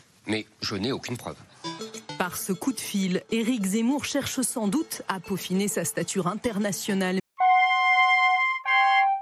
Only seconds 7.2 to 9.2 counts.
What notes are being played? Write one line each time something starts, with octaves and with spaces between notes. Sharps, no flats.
F#5 C6
C#5 G5 C6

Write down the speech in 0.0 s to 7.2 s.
mais je n'ai aucune preuve. Par ce coup de fil, Éric Zemmour cherche sans doute à peaufiner sa stature internationale,